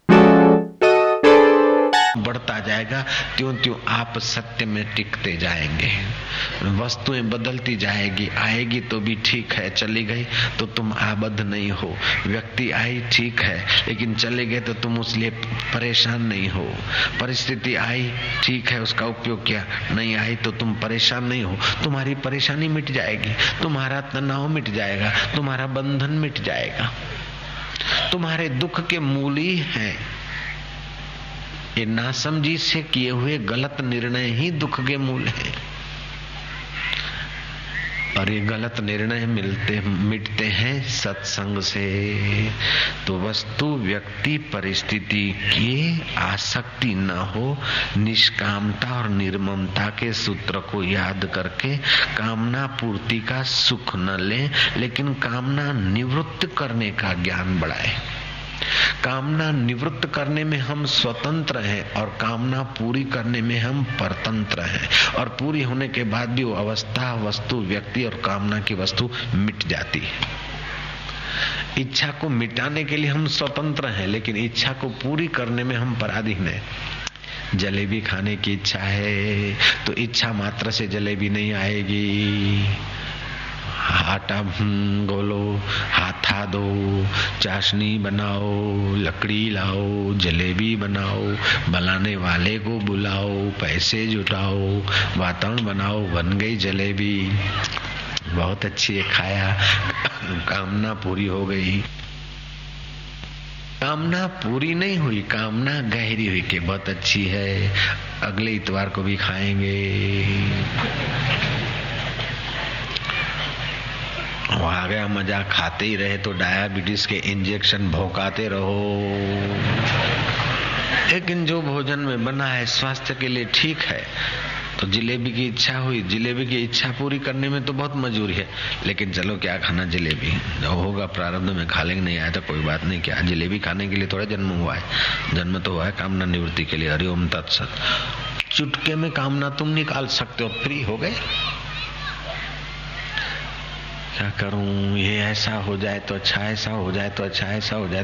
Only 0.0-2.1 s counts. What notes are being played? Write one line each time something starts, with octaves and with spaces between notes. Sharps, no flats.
F3 G#3 C#4 F#4 A4 D5
F#4 A4 D#5 D#6
D4 G#4 A4 B4 C5 D5
F#5 G#5 A5 A#6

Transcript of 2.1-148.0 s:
बढ़ता जाएगा त्यों त्यों आप सत्य में टिकते जाएँगे। वस्तुएँ बदलती जाएगी, आएगी तो भी ठीक है, चली गई तो तुम आबद्ध नहीं हो। व्यक्ति आई ठीक है, लेकिन चले गए तो तुम उस परेशान नहीं हो। परिस्थिति आई, ठीक है, उसका उपयोग किया, नहीं आई तो तुम परेशान नहीं हो। तुम्हारी परेशानी मिट जाएगी, तुम्हारा तनाव मिट जाएगा, तुम्हारा बंधन मिट जाएगा। तुम्हारे दुख के मूल ही। है ये नासमझी से किए हुए गलत निर्णय ही दुख के मूल है। और ये गलत निर्णय मिलते, मिटते हैं सत्संग से। तो वस्तु व्यक्ति परिस्थिति की आसक्ति न हो, निष्कामता और निर्ममता के सूत्र को याद करके कामना पूर्ति का सुख न लें, लेकिन कामना निवृत्त करने का ज्ञान बढ़ाए। कामना निवृत्त करने में हम स्वतंत्र हैं और कामना पूरी करने में हम परतंत्र हैं। और पूरी होने के बाद भी वो अवस्था, वस्तु, व्यक्ति और कामना की वस्तु मिट जाती है। इच्छा को मिटाने के लिए हम स्वतंत्र हैं, लेकिन इच्छा को पूरी करने में हम पराधीन हैं। जलेबी खाने की इच्छा है तो इच्छा मात्र से जलेबी नहीं आएगी। आटा गोलो, हाथा दो, चाशनी बनाओ, लकड़ी लाओ, जलेबी बनाओ, बनाने वाले को बुलाओ, पैसे जुटाओ, वातावरण बनाओ, बन गई जलेबी। बहुत अच्छी है खाया। कामना पूरी हो गई। कामना पूरी नहीं हुई, कामना गहरी हुई कि बहुत अच्छी है। अगले इतवार को भी खाएँगे। आ गया मज़ा खाते ही रहे तो डायबिटीज़ के इंजेक्शन भोकाते रहो। लेकिन जो भोजन में बना है, स्वास्थ्य के लिए ठीक है। तो जिलेबी की इच्छा हुई। जिलेबी की इच्छा पूरी करने में तो बहुत मजबूरी है। लेकिन चलो, क्या खाना जिलेबी? होगा प्रारंभ में खा लेंगे, नहीं आया तो कोई बात नहीं। क्या जिलेबी खाने के लिए थोड़ा जन्म हुआ है? जन्म तो हुआ है कामना निवृत्ति के लिए। हरिओम तत्सत। चुटके में कामना तुम निकाल सकते हो। फ्री हो गए? क्या करूँ? ये ऐसा हो जाए तो अच्छा ऐसा हो जाए तो अच्छा ऐसा हो जाए